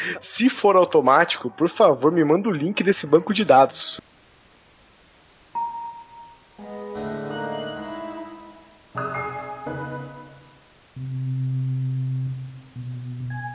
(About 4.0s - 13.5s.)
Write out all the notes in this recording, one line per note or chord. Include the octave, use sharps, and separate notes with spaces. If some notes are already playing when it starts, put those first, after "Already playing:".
A#5
G#3 B3 D#5
A2 D3 F#5
A#3 D#4 F#6
G#2 E4
C3 G#4 D5 D#6 E6
G#4 D5 G#5 D#6 C7
C#3 B3 D#4 B4
C3
B2
G#5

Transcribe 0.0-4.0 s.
Se for automático, por favor, me manda o link desse banco de dados.